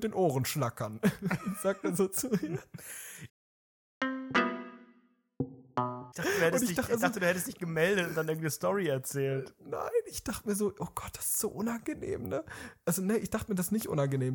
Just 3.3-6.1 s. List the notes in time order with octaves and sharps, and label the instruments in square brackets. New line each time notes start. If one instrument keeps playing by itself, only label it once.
[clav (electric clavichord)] C4
G3 A#3 B3 F4 F#4 E5
B2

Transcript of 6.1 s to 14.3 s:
dachte, du hättest, ich dich, dachte, ich dachte, du hättest dich gemeldet und dann irgendeine Story erzählt. Nein, ich dachte mir so, oh Gott, das ist so unangenehm, ne? Also ne, ich dachte mir das nicht unangenehm